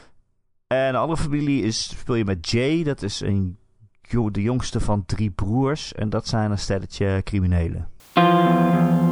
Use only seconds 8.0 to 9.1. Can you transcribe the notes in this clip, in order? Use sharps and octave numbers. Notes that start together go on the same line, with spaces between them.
E3 F3 F4
E2
E2